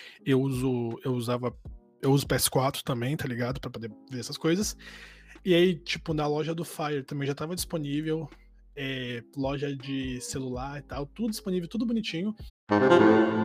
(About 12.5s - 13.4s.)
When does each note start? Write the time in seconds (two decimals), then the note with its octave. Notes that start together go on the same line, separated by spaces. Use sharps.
12.70 G#2
12.80 C3
12.89 F3
12.99 A2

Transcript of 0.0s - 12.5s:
eu uso, eu usava, eu uso PS4 também, tá ligado, para poder ver essas coisas. E aí, tipo, na loja do Fire também já estava disponível. É, loja de celular e tal, tudo disponível, tudo bonitinho.